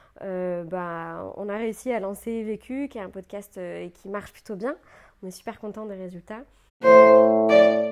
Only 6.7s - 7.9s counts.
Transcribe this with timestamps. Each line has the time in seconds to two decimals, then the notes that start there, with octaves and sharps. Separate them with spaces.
6.83 A2 C5
7.49 D5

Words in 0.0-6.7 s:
bah, on a réussi à lancer Vécu, qui est un podcast qui marche plutôt bien. On est super content des résultats.